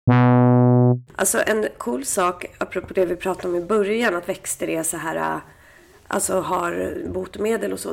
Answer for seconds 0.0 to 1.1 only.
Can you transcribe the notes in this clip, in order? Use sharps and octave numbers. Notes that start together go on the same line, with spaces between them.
B2